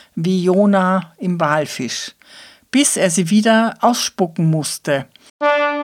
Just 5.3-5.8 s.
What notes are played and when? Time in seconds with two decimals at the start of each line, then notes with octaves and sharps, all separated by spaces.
5.41 D4